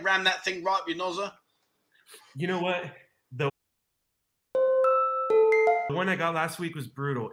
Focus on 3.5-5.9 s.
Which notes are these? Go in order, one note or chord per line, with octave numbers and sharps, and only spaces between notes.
C5
E6
A4
C7
F5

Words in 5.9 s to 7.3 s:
one I got last week was brutal.